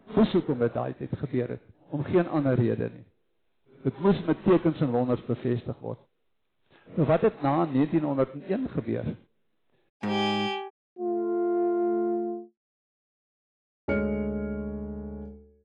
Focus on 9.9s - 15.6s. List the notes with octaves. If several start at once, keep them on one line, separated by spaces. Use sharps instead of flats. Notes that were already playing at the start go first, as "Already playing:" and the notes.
G#2 G4 G#5
A3 F4
D2 G#3 C#5 F6 C#7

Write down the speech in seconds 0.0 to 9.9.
Dis hoekom dit daai tyd gebeur het, om geen ander rede nie. Dit moes met tekens en wonders bevestig word. Nou wat het na 1901 gebeur?